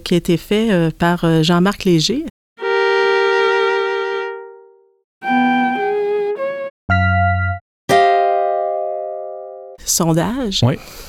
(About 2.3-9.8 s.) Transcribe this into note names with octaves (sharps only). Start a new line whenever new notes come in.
G4 A#4
B3 G5
G#4
C#5
F#2 F5 F6 B6
G4 C5 D#5 F5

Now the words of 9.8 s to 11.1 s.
sondage, Oui.